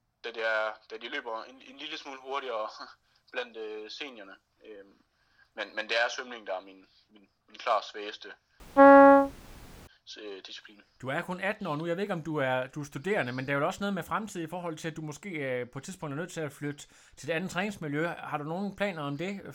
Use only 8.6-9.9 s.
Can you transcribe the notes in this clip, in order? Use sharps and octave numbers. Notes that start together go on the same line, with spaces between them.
C#4